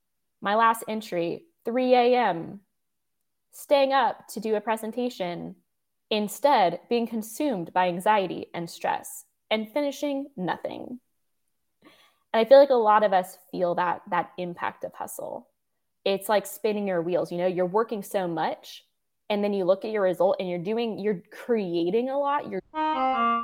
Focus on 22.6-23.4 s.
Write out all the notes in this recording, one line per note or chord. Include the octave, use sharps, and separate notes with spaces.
D#4
C4
A#3